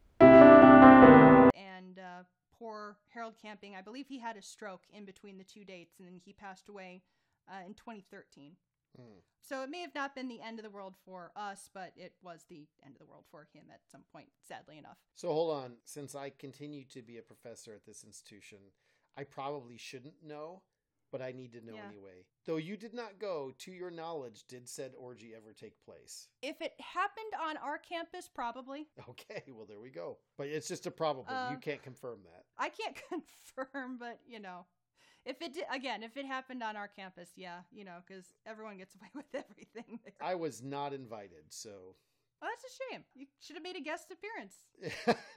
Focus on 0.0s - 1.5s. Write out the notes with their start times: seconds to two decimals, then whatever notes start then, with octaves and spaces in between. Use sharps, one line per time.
0.21 C3 E4
0.41 D4
0.62 C3 D4
0.82 C4
1.02 D#3 B3